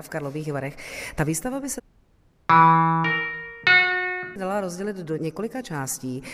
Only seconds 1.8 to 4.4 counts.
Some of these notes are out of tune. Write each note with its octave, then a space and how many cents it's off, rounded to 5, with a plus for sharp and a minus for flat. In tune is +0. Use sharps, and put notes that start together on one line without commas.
E3 -15
A#4 -5
F#4 -30